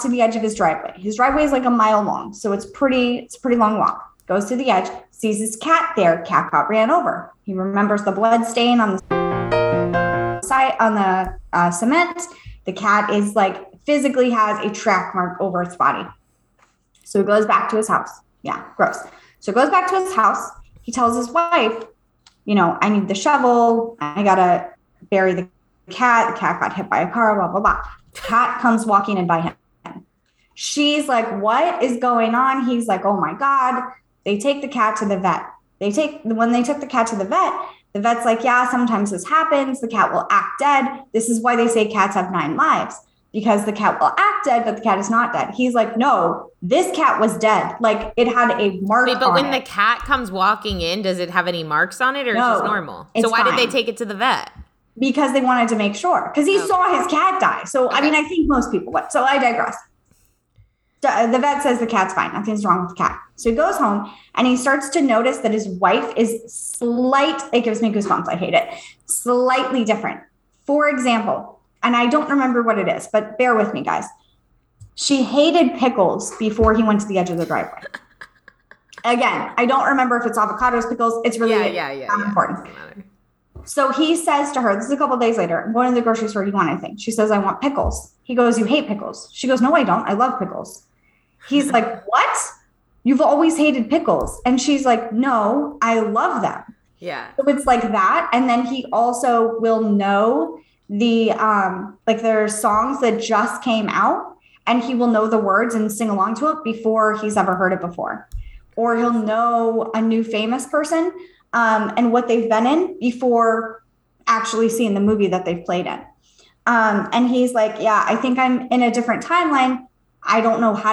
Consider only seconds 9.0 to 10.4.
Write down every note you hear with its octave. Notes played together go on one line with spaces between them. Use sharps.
F3 G4 C5
A#2
A#2 A#4 D#5
F3
A#2 C5 F5
A#2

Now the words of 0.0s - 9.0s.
to the edge of his driveway. His driveway is like a mile long, so it's pretty it's a pretty long walk. Goes to the edge, sees his cat there. Cat got ran over. He remembers the blood stain on the